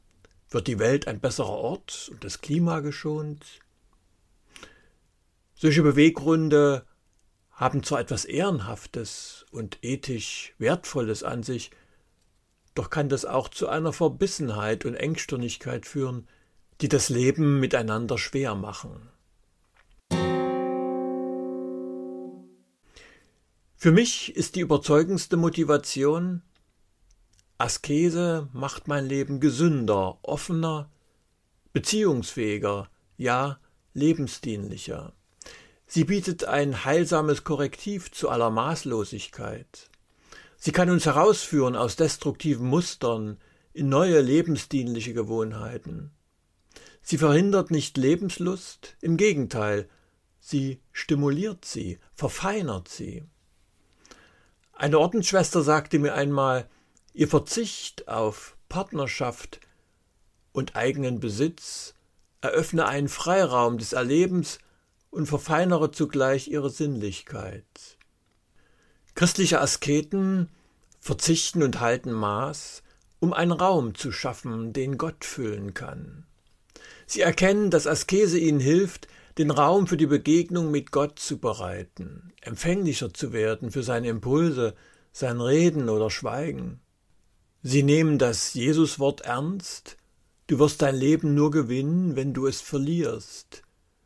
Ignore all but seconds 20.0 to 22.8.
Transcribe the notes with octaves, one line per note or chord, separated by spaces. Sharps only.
F#3 C4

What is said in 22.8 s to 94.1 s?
Für mich ist die überzeugendste Motivation, Askese macht mein Leben gesünder, offener, beziehungsfähiger, ja lebensdienlicher. Sie bietet ein heilsames Korrektiv zu aller Maßlosigkeit. Sie kann uns herausführen aus destruktiven Mustern in neue lebensdienliche Gewohnheiten. Sie verhindert nicht Lebenslust, im Gegenteil, sie stimuliert sie, verfeinert sie. Eine Ordensschwester sagte mir einmal, ihr Verzicht auf Partnerschaft und eigenen Besitz eröffne einen Freiraum des Erlebens und verfeinere zugleich ihre Sinnlichkeit. Christliche Asketen verzichten und halten Maß, um einen Raum zu schaffen, den Gott füllen kann. Sie erkennen, dass Askese ihnen hilft, den Raum für die Begegnung mit Gott zu bereiten, empfänglicher zu werden für seine Impulse, sein Reden oder Schweigen. Sie nehmen das Jesuswort ernst, du wirst dein Leben nur gewinnen, wenn du es verlierst.